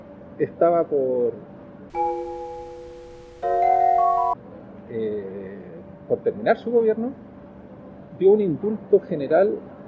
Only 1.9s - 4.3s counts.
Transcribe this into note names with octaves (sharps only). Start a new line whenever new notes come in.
F4 B4 G#5
F#4 A#4 C#5 F5
F#5
F5
C#6
B5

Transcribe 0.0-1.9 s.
estaba por,